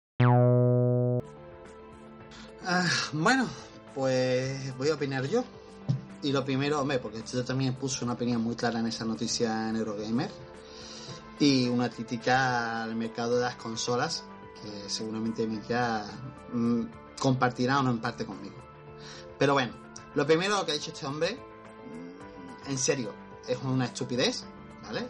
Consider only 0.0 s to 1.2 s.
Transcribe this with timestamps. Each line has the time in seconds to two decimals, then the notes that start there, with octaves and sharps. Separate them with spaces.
0.20 B2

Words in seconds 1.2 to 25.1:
Ah, bueno, pues voy a opinar yo. Y lo primero, hombre, porque yo también puse una opinión muy clara en esa noticia en Eurogamer. Y una crítica al mercado de las consolas, seguramente Mika mm, compartirá o no en parte conmigo. Pero bueno, lo primero que ha dicho este hombre, mm, en serio, es una estupidez, ¿vale?